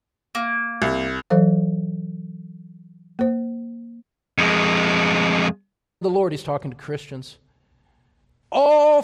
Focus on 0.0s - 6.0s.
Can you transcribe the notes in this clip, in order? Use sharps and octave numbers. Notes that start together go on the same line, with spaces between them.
A#3
C2
E3 F#3 A4 C5 F5
A#3 C5
F2 G#3